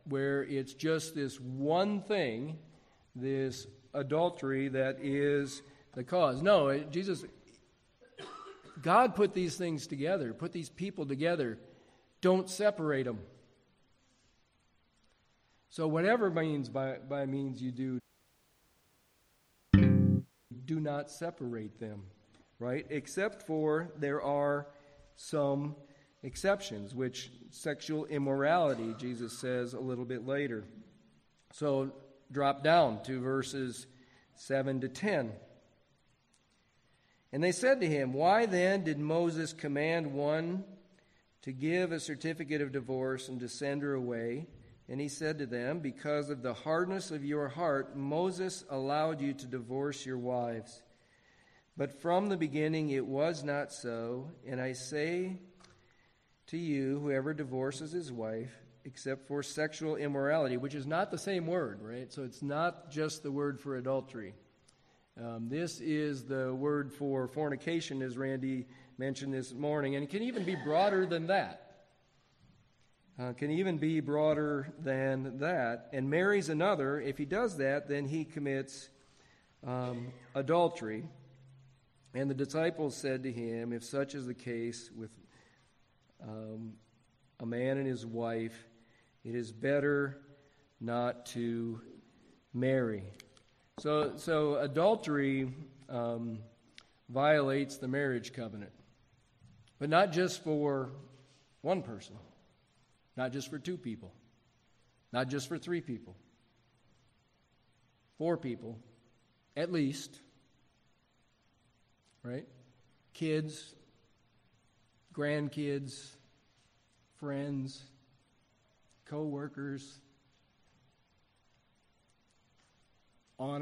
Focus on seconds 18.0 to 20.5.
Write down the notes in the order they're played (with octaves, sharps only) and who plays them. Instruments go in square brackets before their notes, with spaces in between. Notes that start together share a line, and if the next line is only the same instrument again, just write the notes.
[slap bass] G2
F3
C3